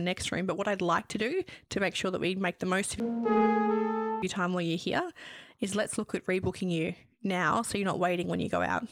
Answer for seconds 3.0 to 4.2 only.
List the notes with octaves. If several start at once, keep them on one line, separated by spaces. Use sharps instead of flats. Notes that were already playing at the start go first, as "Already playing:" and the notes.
Already playing: A#3
A3 G#4
A4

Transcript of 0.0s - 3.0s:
next room. But what I'd like to do to make sure that we make the most of